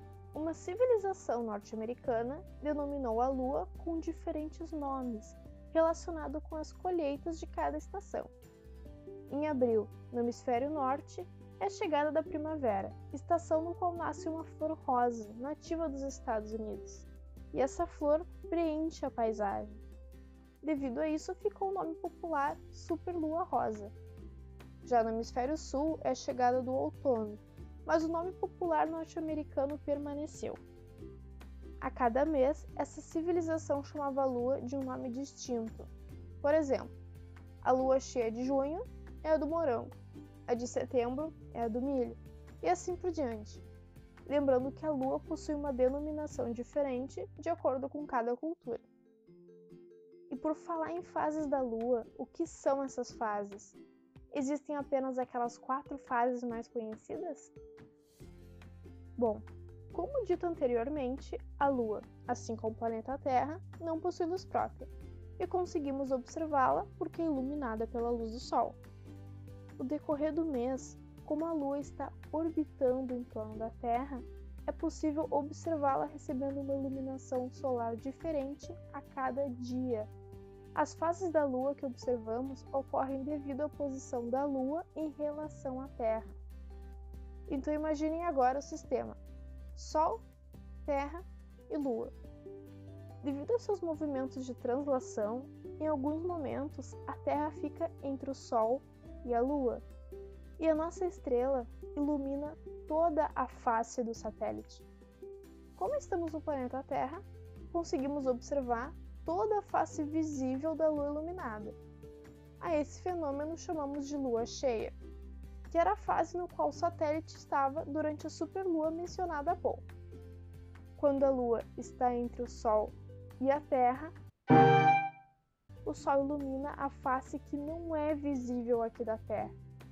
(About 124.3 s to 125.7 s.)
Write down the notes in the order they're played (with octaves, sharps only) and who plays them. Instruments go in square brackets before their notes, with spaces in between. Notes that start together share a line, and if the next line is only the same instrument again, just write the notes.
[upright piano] C3 D#3 [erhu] G5